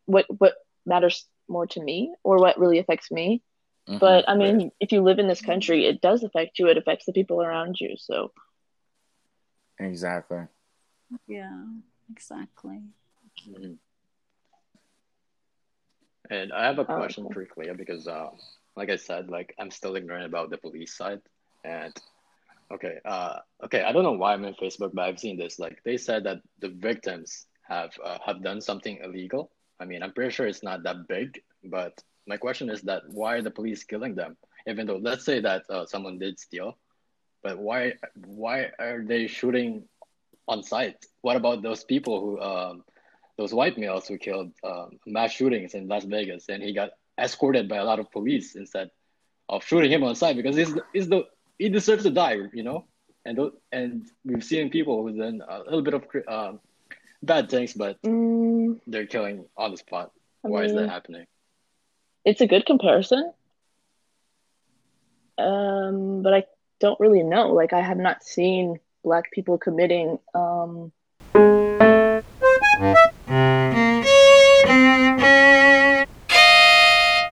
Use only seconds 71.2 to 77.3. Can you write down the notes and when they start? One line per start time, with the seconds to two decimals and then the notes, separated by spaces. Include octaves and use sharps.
71.35 G#3
71.80 A3
72.43 C5
72.62 G#5
72.77 G2
72.94 E5
73.29 C3
73.74 A#3
74.04 C#5
74.66 C4
75.19 C#4
76.29 D#5 F5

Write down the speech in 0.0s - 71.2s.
what what matters more to me or what really affects me Mhm. but I mean if you live in this country it does affect you it affects the people around you so exactly. yeah, exactly. Mhm. And I have a Oh, question okay. for Clea because, uh, like I said, like I'm still ignorant about the police side. And okay, uh, okay, I don't know why I'm in Facebook, but I've seen this. Like they said that the victims have uh, have done something illegal. I mean, I'm pretty sure it's not that big, but my question is that why are the police killing them? Even though let's say that uh, someone did steal, but why why are they shooting on sight? What about those people who um, those white males who killed um, mass shootings in Las Vegas, and he got escorted by a lot of police instead of shooting him on sight because he's he's the he deserves to die, you know. And tho- and we've seen people who've done a little bit of um, bad things, but mm, they're killing on the spot. I Why is that happening? It's a good comparison. Um, but I don't really know. Like I have not seen black people committing um,